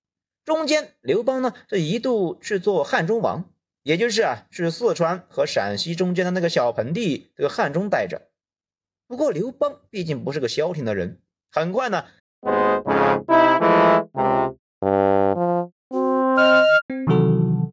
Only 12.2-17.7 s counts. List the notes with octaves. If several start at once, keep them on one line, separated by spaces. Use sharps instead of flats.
G#1 D#2 G#3 B3 C5
F2 G#2 C#3
C3 D#4 E4
E3 F3 G#3 A3 E4
C#2 C3
G2
F3
C4 F#4
D#5 F6
C4
C3 D#3 E3 F#3 F#4 A4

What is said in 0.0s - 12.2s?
中间刘邦呢这一度去做汉中王，也就是啊去四川和陕西中间的那个小盆地这个汉中待着。不过刘邦毕竟不是个消停的人，很快呢